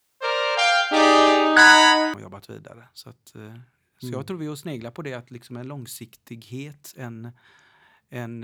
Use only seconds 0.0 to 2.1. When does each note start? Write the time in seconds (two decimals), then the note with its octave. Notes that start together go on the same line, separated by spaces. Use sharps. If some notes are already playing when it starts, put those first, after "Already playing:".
0.22 A#4 C5 D5
0.57 F5 G5
0.93 D#4 G4 G#4 D5
1.56 F#5 A#5 B5 F#6 G#6